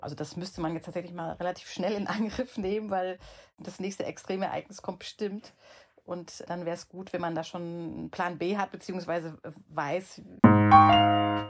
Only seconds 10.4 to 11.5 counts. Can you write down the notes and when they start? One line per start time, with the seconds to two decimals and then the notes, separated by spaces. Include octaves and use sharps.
10.44 G#2
10.71 G5 C#6
10.89 F5 F7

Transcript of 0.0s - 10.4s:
Also das müsste man jetzt tatsächlich mal relativ schnell in Angriff nehmen, weil das nächste Extremereignis kommt bestimmt. Und dann wäre es gut, wenn man da schon einen Plan B hat, beziehungsweise weiß,